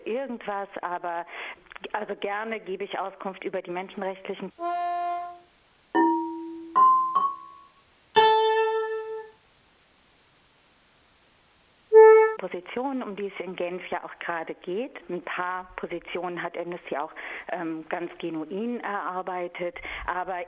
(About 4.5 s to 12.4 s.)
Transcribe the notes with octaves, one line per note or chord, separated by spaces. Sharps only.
F4
E4
C6
C#6
A4
A4